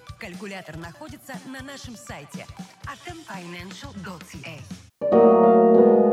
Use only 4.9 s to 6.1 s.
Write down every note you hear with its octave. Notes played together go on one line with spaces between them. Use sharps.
D5
A2 F#3 A#3 D#5
F5
B2 G#3 B3